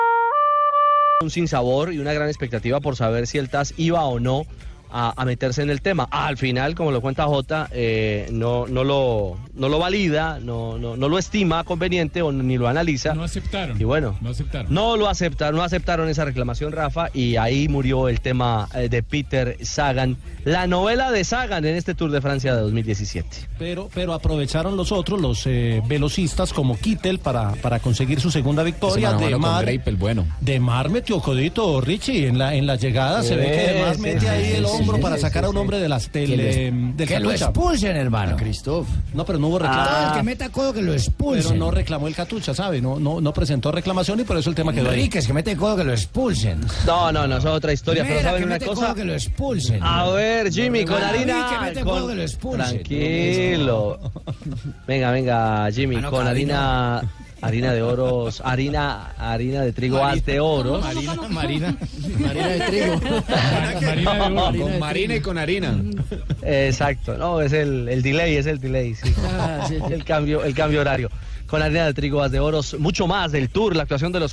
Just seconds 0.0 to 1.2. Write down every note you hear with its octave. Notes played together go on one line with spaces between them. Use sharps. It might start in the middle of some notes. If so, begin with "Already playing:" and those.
Already playing: A#4
D5
D5